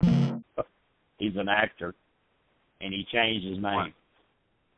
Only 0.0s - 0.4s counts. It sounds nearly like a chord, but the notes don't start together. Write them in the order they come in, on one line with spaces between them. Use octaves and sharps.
F3 A#3 C#3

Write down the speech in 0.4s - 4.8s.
He's an actor, and he changed his name.